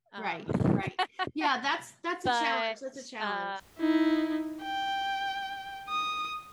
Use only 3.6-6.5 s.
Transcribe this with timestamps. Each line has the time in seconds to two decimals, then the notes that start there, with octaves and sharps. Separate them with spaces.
3.79 D#4 E4
4.62 G5
5.89 D#6